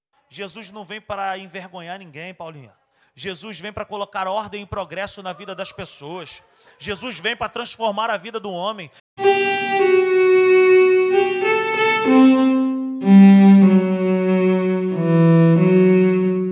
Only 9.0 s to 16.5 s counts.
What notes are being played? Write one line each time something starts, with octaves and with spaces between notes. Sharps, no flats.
G4
F#4
G4
A4
A4
C4
G3
F#3
E3
F#3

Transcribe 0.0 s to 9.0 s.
Jesus não vem para envergonhar ninguém, Paulinha. Jesus vem para colocar ordem e progresso na vida das pessoas. Jesus vem para transformar a vida do homem.